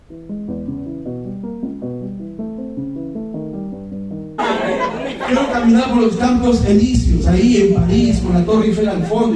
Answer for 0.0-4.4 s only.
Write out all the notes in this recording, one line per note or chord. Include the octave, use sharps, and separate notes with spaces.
E3
G#3
E2
C#3
E3
B2
G3
A#3
C#2
B2
G3
E3
A3
C4
C#3
E3
A3
D#3
G3
G2
G2
D#3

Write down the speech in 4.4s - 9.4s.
Quiero caminar por los campos elíseos, ahí en París, con la Torre Eiffel al fondo